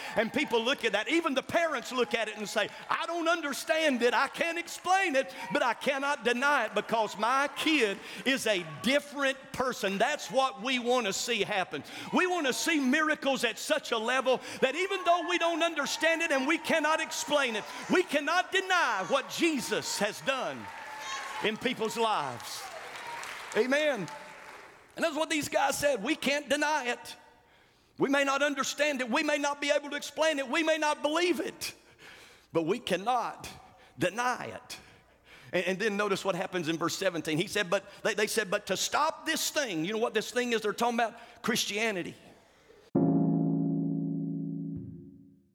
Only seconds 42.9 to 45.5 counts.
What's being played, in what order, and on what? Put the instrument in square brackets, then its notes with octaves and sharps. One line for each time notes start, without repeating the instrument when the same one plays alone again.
[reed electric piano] E3 G3 A3 C4 C#4 F4